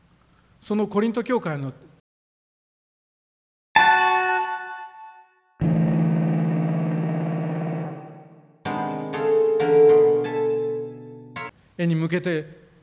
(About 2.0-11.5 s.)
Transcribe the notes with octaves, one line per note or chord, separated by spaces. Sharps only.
F#4 A5
D3 E3 A3
C3 D#3 G#3 B3 C#4 D4
C#3 C#4 F4 G#4 A4
D3 E3 A#3 C#4 A#4
B2 F4
A4 E5 G#5 A5
F4 A#4 C#5 E5